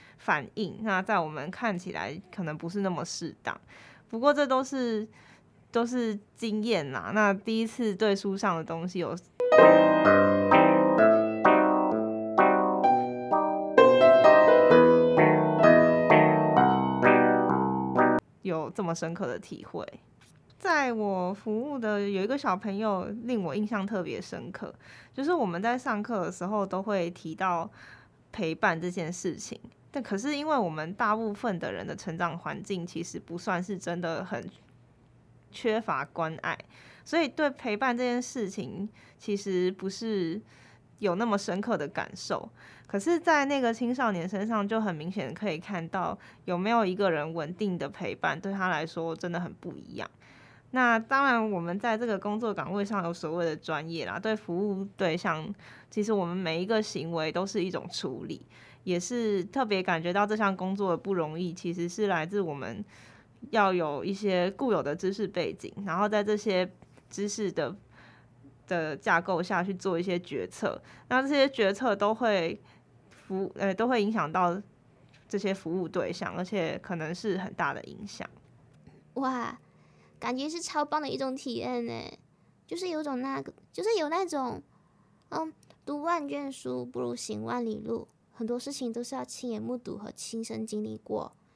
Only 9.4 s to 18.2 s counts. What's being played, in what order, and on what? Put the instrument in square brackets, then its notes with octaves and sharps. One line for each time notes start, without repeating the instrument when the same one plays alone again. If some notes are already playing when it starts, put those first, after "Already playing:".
Already playing: [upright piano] B4
D#5
[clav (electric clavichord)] E3 G3 C4 D#4 [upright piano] C5
[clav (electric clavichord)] G2 [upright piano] D#5
[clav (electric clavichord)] E3 G3 C4 D#4
[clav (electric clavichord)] A2 [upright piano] E5
[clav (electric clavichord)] G3 C4 D#4 F#4
A2
G3 C4 D#4 F#4
[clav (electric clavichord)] B2 [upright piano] G5
[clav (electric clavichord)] G3 D#4 G4
[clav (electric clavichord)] B2 [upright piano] C5
[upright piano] E5
[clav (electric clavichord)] G3 D#4 G4 [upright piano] D#5
[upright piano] B4
[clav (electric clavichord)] E2 [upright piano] B4
[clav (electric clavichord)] D#3 F#3 A3
[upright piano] E5
[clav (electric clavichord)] E2 [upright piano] D#5
[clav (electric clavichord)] D#3 F#3 A3
[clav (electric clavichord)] C2 [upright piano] F#5
[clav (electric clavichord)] B2 G3 D#4 G4
C2
B2 G3 D#4 G4